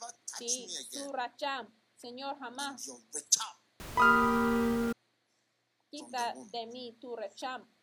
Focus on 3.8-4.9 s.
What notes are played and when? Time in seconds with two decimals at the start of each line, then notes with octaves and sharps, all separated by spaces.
3.97 A#3 G4 B5 D#6 F6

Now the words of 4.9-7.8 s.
Quita de mí tu racham,